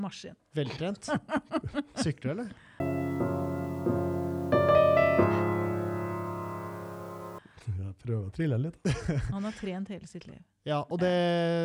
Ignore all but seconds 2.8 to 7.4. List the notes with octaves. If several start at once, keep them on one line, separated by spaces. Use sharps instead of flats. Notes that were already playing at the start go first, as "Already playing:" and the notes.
Already playing: F#2 C#3 F3 E5
F#2 C#3 F3
F#2 C#3 F3
F#2 C#3 F3 D5
D5
D#5
E5
G#2 F3 G#3